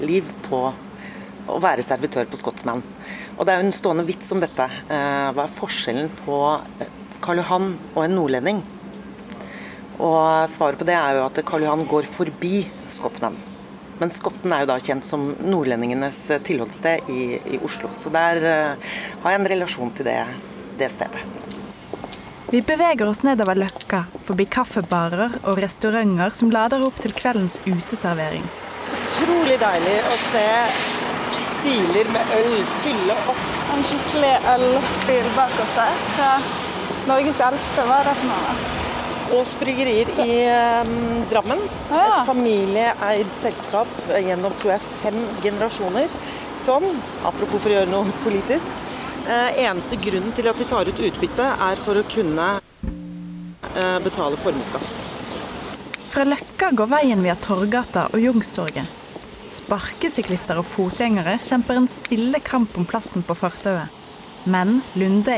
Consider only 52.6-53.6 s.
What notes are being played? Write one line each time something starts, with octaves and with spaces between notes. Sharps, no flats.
F3 D4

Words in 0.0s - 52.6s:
liv på å være servitør på Scotsman. Og det er jo en stående vits om dette. Eh, hva er forskjellen på Karl Johan og en nordlending? Og svaret på det er jo at Karl Johan går forbi Scotsman. Men Skotten er jo da kjent som nordlendingenes tilholdssted i, i Oslo. Så der har jeg en relasjon til det det stedet. Vi beveger oss nedover Løkka, forbi kaffebarer og restauranter som lader opp til kveldens uteservering. Utrolig deilig å se biler med øl fylle opp en skikkelig ølbil bak oss der. Fra Norges eldste, hva er det for noe? Ås bryggerier i um, Drammen. Ja. Et familieeid selskap gjennom tror jeg, fem generasjoner. Som, apropos for å gjøre noe politisk, eneste grunnen til at de tar ut utbytte, er for å kunne